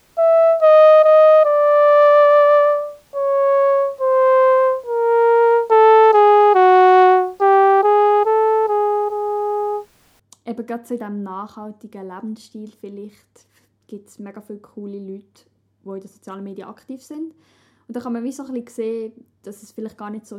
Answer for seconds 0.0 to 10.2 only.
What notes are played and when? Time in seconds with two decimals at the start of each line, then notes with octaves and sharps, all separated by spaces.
0.18 E5
0.62 D#5
1.04 D#5
1.46 D5
3.16 C#5
4.01 C5
4.86 A#4
5.71 A4
6.13 G#4
6.55 F#4
7.41 G4
7.83 G#4
8.26 A4
8.68 G#4
9.11 G#4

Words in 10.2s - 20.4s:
eben gerade zu diesem nachhaltigen Lebensstil vielleicht gibt es mega viele coole Leute, die in den sozialen Medien aktiv sind. Und da kann man wie so ein bisschen sehen, dass es vielleicht gar nicht so